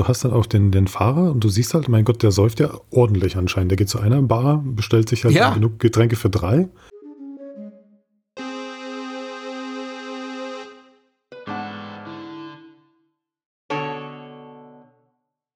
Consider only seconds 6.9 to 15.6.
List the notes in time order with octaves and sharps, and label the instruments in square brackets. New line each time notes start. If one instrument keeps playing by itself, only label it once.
[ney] G#4
D4
C#4
C#5
G#3
[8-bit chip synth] C4 G#4 C5
[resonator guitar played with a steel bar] B4
[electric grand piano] G#2 [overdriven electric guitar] E3 A4 [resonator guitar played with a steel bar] B3 D4 F#5 [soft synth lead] C#6
[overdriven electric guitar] D3 [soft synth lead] E4
[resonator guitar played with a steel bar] B2 D3 A4 C#5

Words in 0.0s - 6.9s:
Du hast dann auch den, den Fahrer und du siehst halt, mein Gott, der säuft ja ordentlich anscheinend. Der geht zu einer Bar, bestellt sich halt ja. genug Getränke für drei